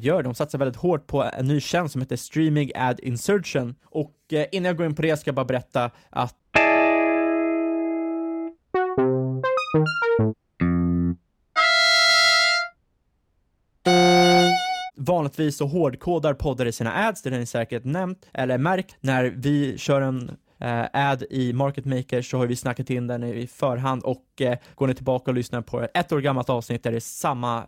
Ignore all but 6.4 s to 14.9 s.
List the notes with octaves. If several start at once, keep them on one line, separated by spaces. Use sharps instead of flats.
E4 G#4 D5 D#5 A5
F#4
C3
C5
D#6
D#3
F6
A#4
A2
F2
E5 F5
F3 F#5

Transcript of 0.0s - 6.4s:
gör, de satsar väldigt hårt på en ny tjänst som heter Streaming Ad Insertion. Och Eh, innan jag går in på det ska jag bara berätta att